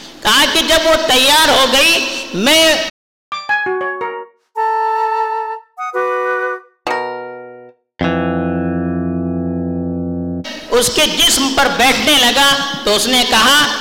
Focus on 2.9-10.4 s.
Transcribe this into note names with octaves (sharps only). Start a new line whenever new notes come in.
D6
G#5
F#4
C#5
A#4
A4 A5 A#5
F#5 D#6
F#4 B4 D6
B2 A#4
F2 E3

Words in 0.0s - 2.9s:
کہا کہ جب وہ تیار ہو گئی، میں